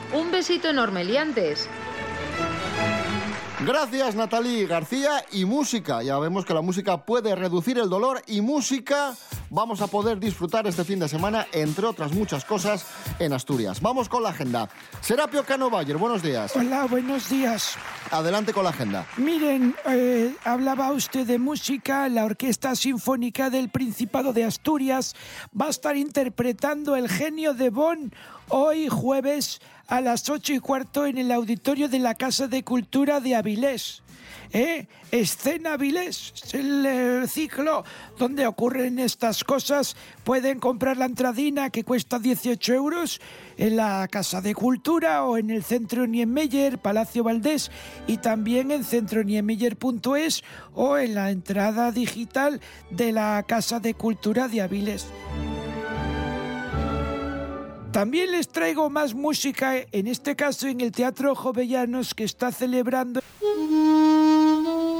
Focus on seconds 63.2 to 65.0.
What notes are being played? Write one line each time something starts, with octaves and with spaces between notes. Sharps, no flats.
G#4
D#4
D#4
E4